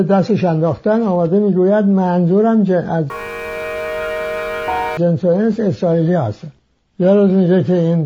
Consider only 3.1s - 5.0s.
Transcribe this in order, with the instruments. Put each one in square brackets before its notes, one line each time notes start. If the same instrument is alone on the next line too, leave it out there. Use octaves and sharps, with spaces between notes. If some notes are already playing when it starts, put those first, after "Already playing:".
Already playing: [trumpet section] G#3 D#4 F#4 A#4 [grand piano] C#6
[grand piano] F#5 A#5